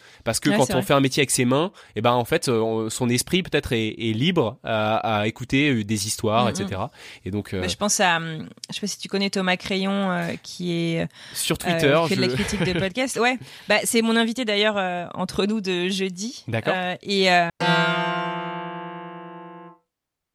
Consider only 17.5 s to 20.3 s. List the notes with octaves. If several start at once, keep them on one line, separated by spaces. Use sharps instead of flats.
E3 F3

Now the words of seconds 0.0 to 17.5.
parce que Ouais, quand on vrai. fait un métier avec ses mains, et ben en fait euh, son esprit peut-être est, est libre à, à écouter euh, des histoires, Mhm. etc. Et donc euh, je pense à, hum, je sais pas si tu connais Thomas Crayon, euh, qui est sur Twitter, qui fait de la je- critique de podcast. Ouais, bah c'est mon invité d'ailleurs entre nous de jeudi. D'accord. Et